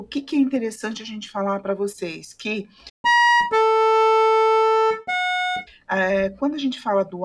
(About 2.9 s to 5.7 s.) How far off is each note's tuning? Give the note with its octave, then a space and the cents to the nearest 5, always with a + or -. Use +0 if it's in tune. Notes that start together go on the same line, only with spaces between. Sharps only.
A#5 +40
A4 +10
F#5 -30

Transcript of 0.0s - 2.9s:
que, que é interessante a gente falar para vocês? Que